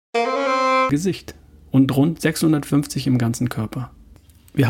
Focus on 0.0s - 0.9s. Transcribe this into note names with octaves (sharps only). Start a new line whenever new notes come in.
A#3
C4
C#4
C4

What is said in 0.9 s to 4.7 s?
Gesicht und rund 650 im ganzen Körper. Wir